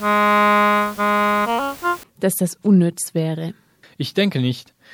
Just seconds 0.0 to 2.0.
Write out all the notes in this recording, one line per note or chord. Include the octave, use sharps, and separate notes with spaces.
G#3
G#3
A#3
C#4
F4